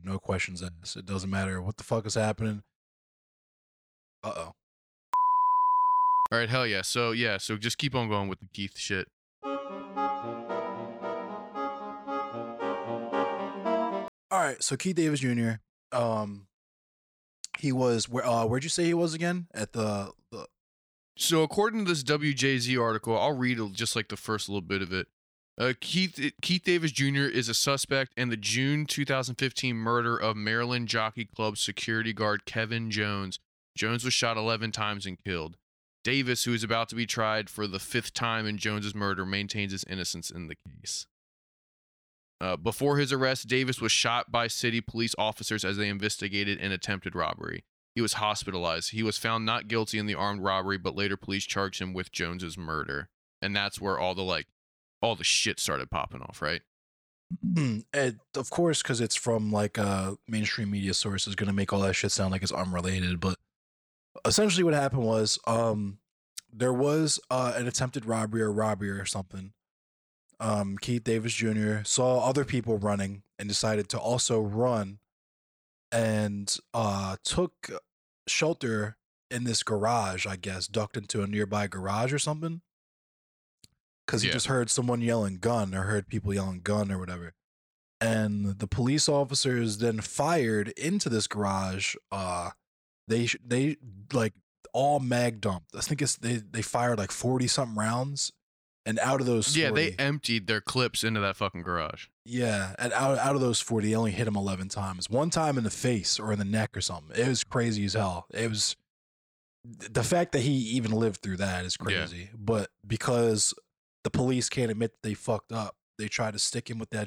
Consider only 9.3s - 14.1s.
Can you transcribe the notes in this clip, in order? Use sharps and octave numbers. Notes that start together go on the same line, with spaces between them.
C#4 G#4
G3
C#4 G#4
A#2
G3 B3 E4 A#4
A#2
G3 B3 E4 A#4
G#3
C#4 G#4
G#3
C#4 G#4
A#2
G#3 C#4 G4 A#4
A#2
G#3 C#4 G4 A#4
G3
A#3 E4
G3